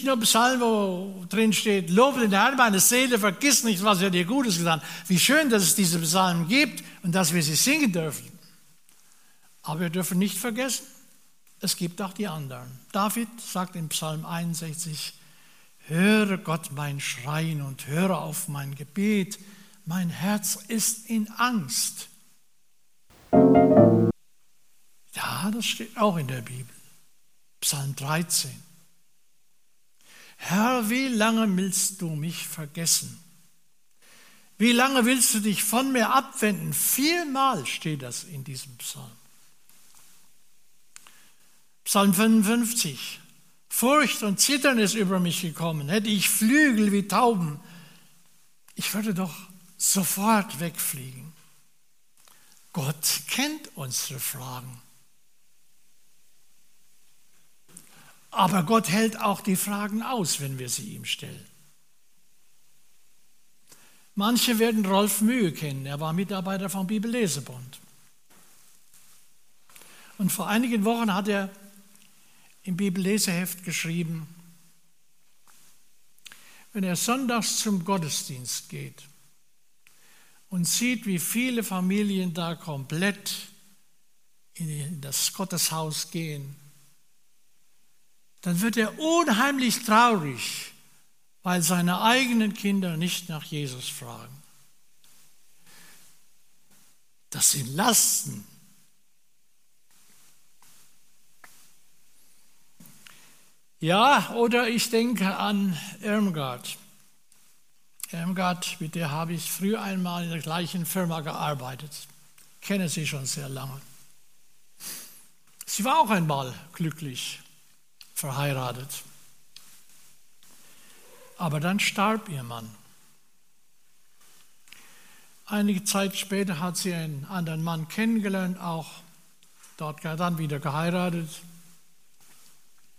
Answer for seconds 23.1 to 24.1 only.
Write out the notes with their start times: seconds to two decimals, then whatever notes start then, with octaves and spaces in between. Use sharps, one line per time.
23.33 C#3 F#3 A3 C4 D#5 F5
23.55 D#5 F5
23.71 D#5
23.77 A2 F3 A#3 D5 E5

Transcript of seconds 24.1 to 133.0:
Ja, das steht auch in der Bibel. Psalm 13. Herr, wie lange willst du mich vergessen? Wie lange willst du dich von mir abwenden? Viermal steht das in diesem Psalm. Psalm 55. Furcht und Zittern ist über mich gekommen. Hätte ich Flügel wie Tauben, ich würde doch sofort wegfliegen. Gott kennt unsere Fragen. Aber Gott hält auch die Fragen aus, wenn wir sie ihm stellen. Manche werden Rolf Mühe kennen. Er war Mitarbeiter vom Bibellesebund. Und vor einigen Wochen hat er im Bibelleseheft geschrieben, wenn er sonntags zum Gottesdienst geht und sieht, wie viele Familien da komplett in das Gotteshaus gehen, dann wird er unheimlich traurig, weil seine eigenen Kinder nicht nach Jesus fragen. Das sind Lasten. Ja, oder ich denke an Irmgard. Irmgard, mit der habe ich früher einmal in der gleichen Firma gearbeitet. Ich kenne sie schon sehr lange. Sie war auch einmal glücklich verheiratet. Aber dann starb ihr Mann. Einige Zeit später hat sie einen anderen Mann kennengelernt, auch dort dann wieder geheiratet.